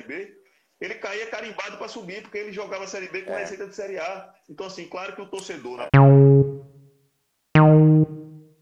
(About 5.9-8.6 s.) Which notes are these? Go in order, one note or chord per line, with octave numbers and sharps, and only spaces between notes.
C#3
D#3